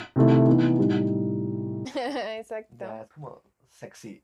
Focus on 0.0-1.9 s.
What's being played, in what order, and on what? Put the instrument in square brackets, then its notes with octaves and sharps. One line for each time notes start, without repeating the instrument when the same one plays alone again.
[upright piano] C3 D#3 A3 E4
E3 B3 D#4
A2 G3 D#4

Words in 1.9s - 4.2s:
Exacto. Ya es como sexy.